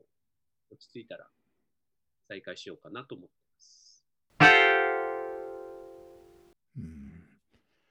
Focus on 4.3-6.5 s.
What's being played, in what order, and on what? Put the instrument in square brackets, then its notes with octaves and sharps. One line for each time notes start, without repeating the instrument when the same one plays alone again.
[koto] F4 G4 A4 C5 F#5 G5